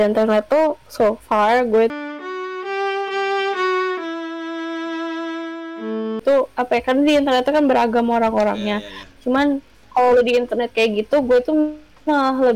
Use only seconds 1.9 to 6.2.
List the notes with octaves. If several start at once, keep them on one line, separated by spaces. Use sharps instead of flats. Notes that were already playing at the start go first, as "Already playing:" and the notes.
Already playing: D4
F#4
G4
G4
F#4
E4
A3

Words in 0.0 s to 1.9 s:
internet tuh so far gue